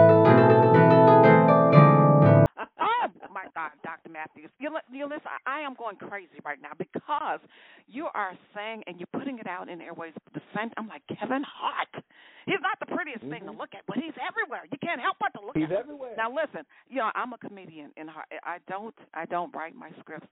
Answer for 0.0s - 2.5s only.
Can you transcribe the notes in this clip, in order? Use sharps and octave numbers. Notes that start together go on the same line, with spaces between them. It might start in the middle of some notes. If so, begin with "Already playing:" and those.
Already playing: A2 E3 B3 B4
A4
B2 A3 C4 G#4
A4
A4
A4
E3 B3 B4
A4
G#4
E3 A3 C4 C5
D5
D3 F3 G#3 D5
A2 F3 B3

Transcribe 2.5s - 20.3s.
oh my God, Dr. Matthews, I, I am going crazy right now because you are saying and you're putting it out in airways. The same. I'm like Kevin Hart. He's not the prettiest thing to Mhm. look at, but he's everywhere. You can't help but to look He's at. him. everywhere. Now listen, you know I'm a comedian, and I don't I don't write my scripts.